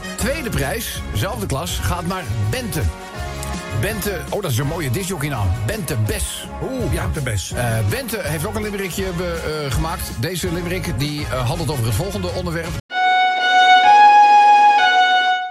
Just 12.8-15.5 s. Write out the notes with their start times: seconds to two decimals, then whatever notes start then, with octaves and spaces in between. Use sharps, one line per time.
12.92 F#5
13.39 F#5
13.85 G#5
14.78 F#5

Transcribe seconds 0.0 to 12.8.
Tweede prijs, zelfde klas, gaat naar Bente. Bente, oh dat is een mooie disjockeynaam. Bente Bes. Oeh, ja, de best. Eh, Bente heeft ook een limmerikje eh, gemaakt. Deze limmerik die eh, handelt over het volgende onderwerp.